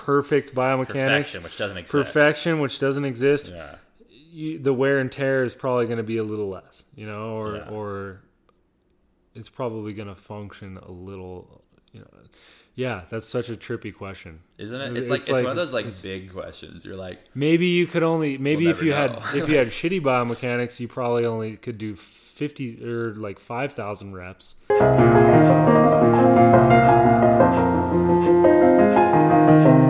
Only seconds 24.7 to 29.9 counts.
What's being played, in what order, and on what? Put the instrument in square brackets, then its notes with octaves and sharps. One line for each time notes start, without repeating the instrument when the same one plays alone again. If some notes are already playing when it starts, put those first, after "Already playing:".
Already playing: [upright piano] G#4 [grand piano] C5
[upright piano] C2 [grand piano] D#5
[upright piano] A#2 [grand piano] F5
[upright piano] G#4 [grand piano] G#5
[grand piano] D#5
[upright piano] D#3 [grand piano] F5
[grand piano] D#5
[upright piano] D#3 [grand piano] C5
[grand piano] A#4
[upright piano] A#3 [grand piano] C5
[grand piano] D#5
[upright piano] A#3 [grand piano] F5
[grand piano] D#5
[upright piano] A#2 [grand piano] F5
[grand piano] G#5
[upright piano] C4
[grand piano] F5
[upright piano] A#2 [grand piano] F5
[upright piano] C2 [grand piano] C5
[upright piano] A#3 [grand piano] F5
[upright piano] A#2 [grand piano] G#5
[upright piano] A#2 [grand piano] F5
[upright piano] F4 [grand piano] D#5
[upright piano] F2 [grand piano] C5
[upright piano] F2 [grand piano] A#4
[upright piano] F2
F3
F3
F3
[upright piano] D#4 [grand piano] C5
[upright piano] C4 [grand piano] F5
[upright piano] G#3 [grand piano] F5
[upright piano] F4 [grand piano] G#5
[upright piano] D#3 [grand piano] G#5
[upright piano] D#3 [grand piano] F5
[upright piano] D#3 [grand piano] D#5
[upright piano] C3 [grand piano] C5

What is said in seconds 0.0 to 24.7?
perfect biomechanics, perfection, which doesn't exist. perfection, which doesn't exist. Yeah. You, the wear and tear is probably going to be a little less, you know, or Yeah. or it's probably going to function a little, you know. Yeah, that's such a trippy question. Isn't it? It's It's like it's, like- one of those like big questions. You're like, Maybe you could only maybe We'll if you never had if you had shitty biomechanics, you probably only could do 50 or like 5000 reps